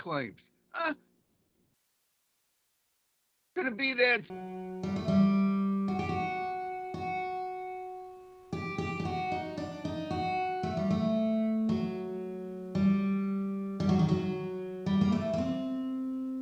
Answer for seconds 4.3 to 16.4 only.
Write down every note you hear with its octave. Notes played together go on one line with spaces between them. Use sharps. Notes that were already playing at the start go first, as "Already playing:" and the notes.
Already playing: F#3
G3
A3
G3
F#4
G4
F#4
F#4
G4
G4
G4
F#4
D#4
D4
D#4
F#4
A3
G3
A3
F#3
G3
G3
F#3
D#3
F#3
G3
A#3
A3
A#3
C4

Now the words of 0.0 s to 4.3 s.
claims? Huh? Could it be that